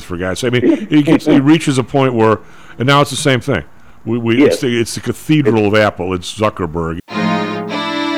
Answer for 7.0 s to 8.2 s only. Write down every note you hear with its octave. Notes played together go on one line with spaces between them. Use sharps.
A2 F3 G#3 D#4 F4
D4 E4